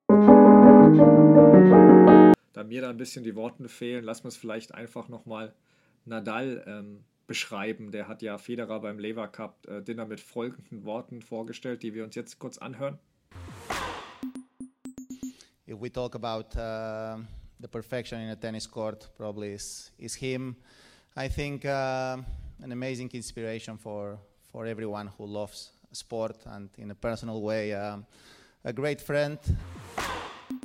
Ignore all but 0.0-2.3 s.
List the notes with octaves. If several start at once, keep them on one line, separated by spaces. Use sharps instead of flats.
G#3
B3 D4 G#4
G#3
B3 D4 G#4
D#3
A#3 D4
D#3
A#3 D4
F#3
A#3 D#4 G#4
F#3
A#3 D#4 G#4